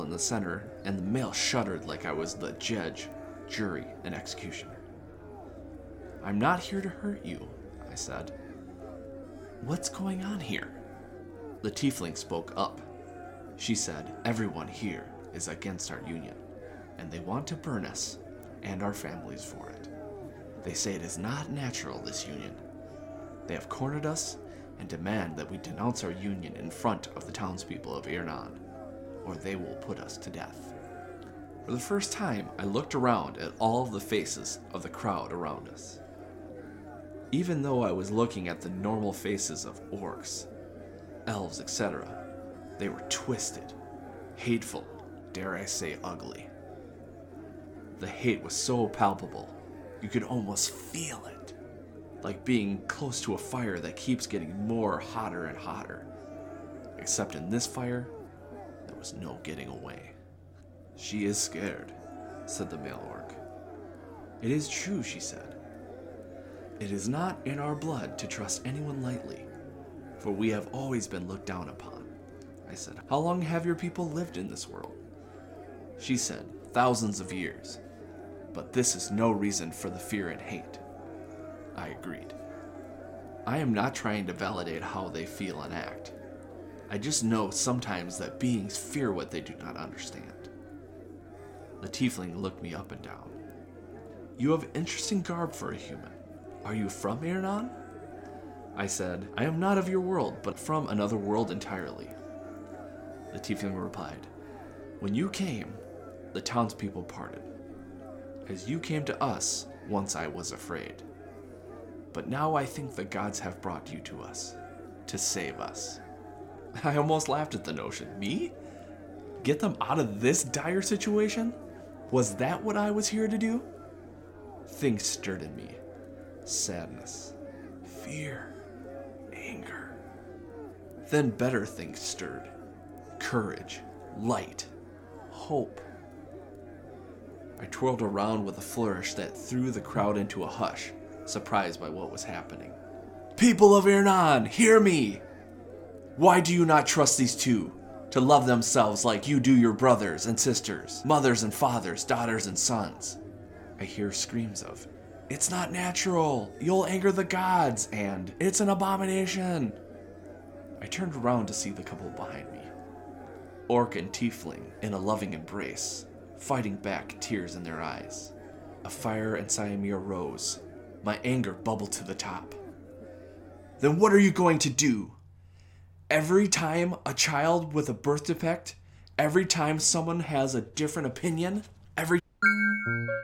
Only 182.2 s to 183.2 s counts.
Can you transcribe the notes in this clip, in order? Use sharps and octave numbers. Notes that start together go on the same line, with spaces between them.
G#3 F6 G6 C#7
A#2
C#5